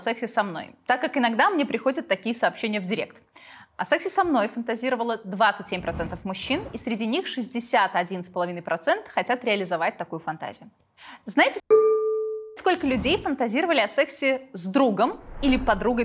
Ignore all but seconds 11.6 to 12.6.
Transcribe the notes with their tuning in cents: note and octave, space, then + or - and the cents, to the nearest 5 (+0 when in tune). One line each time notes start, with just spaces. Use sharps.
A4 -15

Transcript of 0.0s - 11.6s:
сексе со мной, так как иногда мне приходят такие сообщения в директ. О сексе со мной фантазировало 27% мужчин, и среди них 61,5% хотят реализовать такую фантазию. Знаете,